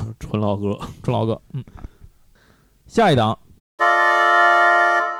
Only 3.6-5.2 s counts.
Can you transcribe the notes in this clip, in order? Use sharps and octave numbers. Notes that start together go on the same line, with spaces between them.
F4 A4 D5 D#5